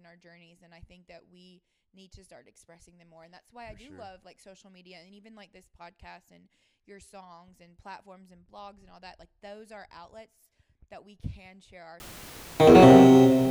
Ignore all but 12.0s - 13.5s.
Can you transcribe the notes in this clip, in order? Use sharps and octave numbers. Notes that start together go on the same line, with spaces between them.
D#3
E2
F#3
C3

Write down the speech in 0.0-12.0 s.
and our journeys and I think that we need to start expressing them more and that's why I do sure. love like social media and even like this podcast and your songs and platforms and blogs and all that like those are outlets that we can share our